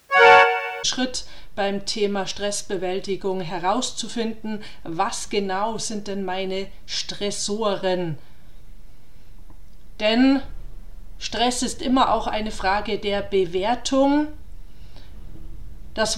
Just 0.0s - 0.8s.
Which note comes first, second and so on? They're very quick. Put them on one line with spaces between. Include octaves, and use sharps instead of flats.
C#5 F#5 A#4 A5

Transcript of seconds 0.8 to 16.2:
Schritt beim Thema Stressbewältigung herauszufinden, was genau sind denn meine Stressoren. Denn Stress ist immer auch eine Frage der Bewertung das,